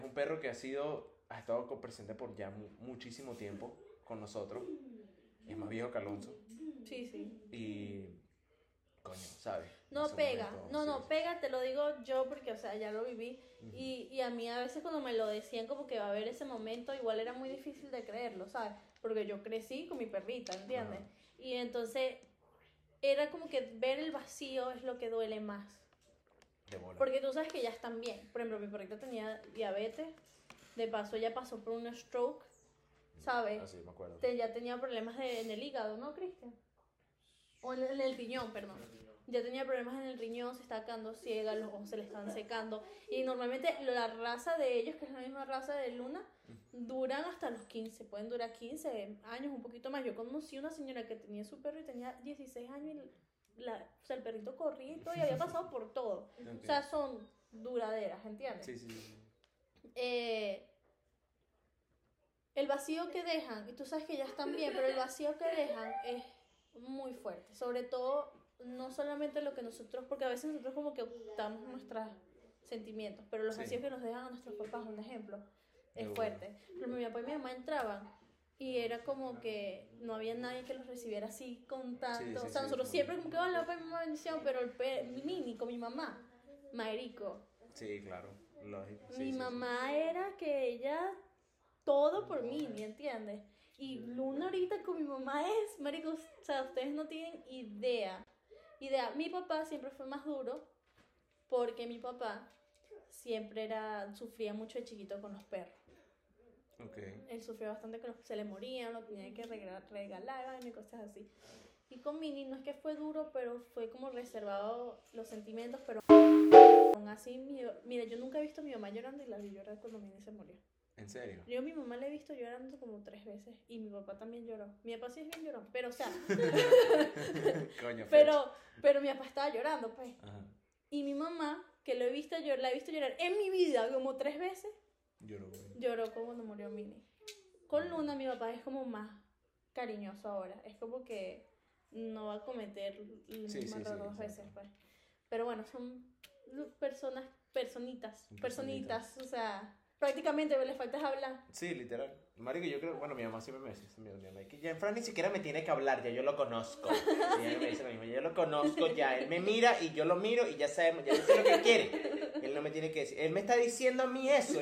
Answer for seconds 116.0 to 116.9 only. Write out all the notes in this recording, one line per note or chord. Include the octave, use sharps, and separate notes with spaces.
D#4 G#4 E5
F4 A4 A#4 C#5 F#5 G5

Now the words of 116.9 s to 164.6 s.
aún así, mi, mira, yo nunca he visto a mi mamá llorando y la vi llorar cuando Mini se murió. ¿En serio? Yo a mi mamá la he visto llorando como tres veces y mi papá también lloró. Mi papá sí es bien llorón, pero o sea, Coño, pero, pero mi papá estaba llorando, pues. Ajá. Y mi mamá, que lo he visto llorar, la he visto llorar en mi vida como tres veces, Lloró, güey. lloró como cuando murió Mini. Con Luna mi papá es como más cariñoso ahora. Es como que no va a cometer el Sí, mismo sí, error sí, dos veces, pues. Pero bueno, son personas, personitas, Son personitas, o sea, prácticamente les falta es hablar. Sí, literal. Marico, yo creo, bueno, mi mamá siempre me dice, mi mi mamá, que ya Fran ni siquiera me tiene que hablar, ya yo lo conozco. Y ella me dice lo mismo, ya yo lo conozco, ya él me mira y yo lo miro y ya sabemos, ya sé lo que quiere. Él no me tiene que decir, él me está diciendo a mí eso.